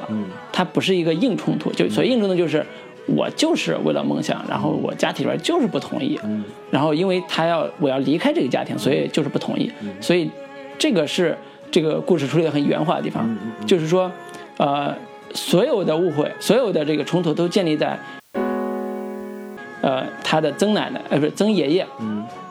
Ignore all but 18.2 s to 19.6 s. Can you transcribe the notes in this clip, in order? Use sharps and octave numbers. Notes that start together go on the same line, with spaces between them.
G#3 B3 F#4 C#5